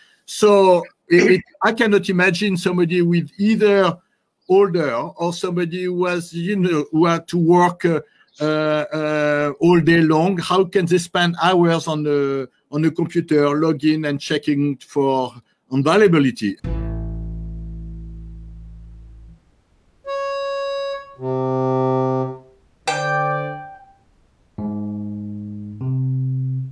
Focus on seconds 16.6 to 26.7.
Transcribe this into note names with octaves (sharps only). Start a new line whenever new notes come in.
A1 E3
C#5
C3
D3 C5 D5 G5
G#2
C3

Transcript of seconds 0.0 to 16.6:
So it, I cannot imagine somebody with either older or somebody who has, you know, who had to work uh, uh, all day long. How can they spend hours on the on the computer, logging and checking for unvaluability?